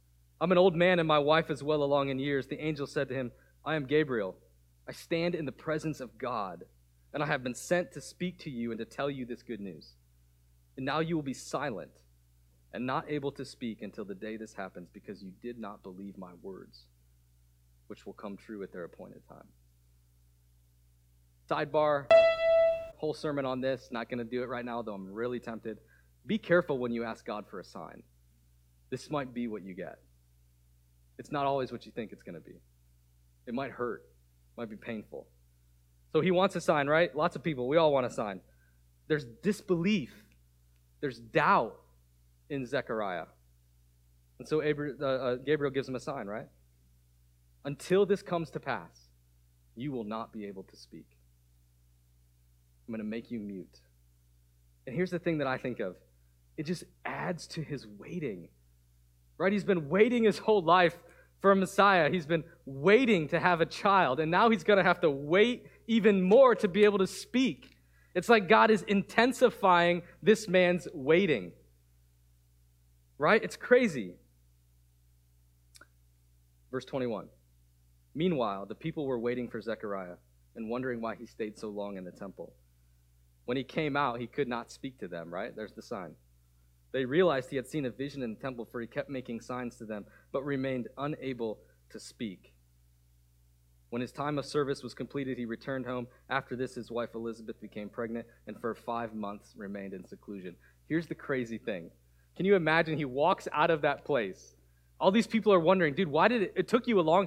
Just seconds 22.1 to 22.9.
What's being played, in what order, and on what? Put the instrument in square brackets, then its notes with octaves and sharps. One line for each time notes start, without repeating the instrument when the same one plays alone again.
[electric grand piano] E5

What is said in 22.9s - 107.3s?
whole sermon on this. Not going to do it right now, though I'm really tempted. Be careful when you ask God for a sign. This might be what you get. It's not always what you think it's going to be. It might hurt, it might be painful. So he wants a sign, right? Lots of people, we all want a sign. There's disbelief there's doubt in Zechariah. And so uh, uh, Gabriel gives him a sign, right? Until this comes to pass, you will not be able to speak. I'm going to make you mute. And here's the thing that I think of it just adds to his waiting, right? He's been waiting his whole life for a Messiah. He's been waiting to have a child, and now he's going to have to wait even more to be able to speak. It's like God is intensifying this man's waiting. Right? It's crazy. Verse 21. Meanwhile, the people were waiting for Zechariah and wondering why he stayed so long in the temple. When he came out, he could not speak to them, right? There's the sign. They realized he had seen a vision in the temple, for he kept making signs to them, but remained unable to speak. When his time of service was completed, he returned home. After this, his wife Elizabeth became pregnant and for five months remained in seclusion. Here's the crazy thing. Can you imagine? He walks out of that place. All these people are wondering, dude, why did it, it took you a long